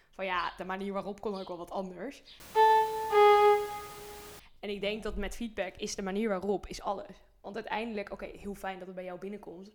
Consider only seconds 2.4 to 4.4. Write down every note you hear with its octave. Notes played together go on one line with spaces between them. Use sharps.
A4
G#4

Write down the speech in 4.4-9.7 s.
En ik denk dat met feedback is de manier waarop is alles. Want uiteindelijk, oké, heel fijn dat het bij jou binnenkomt.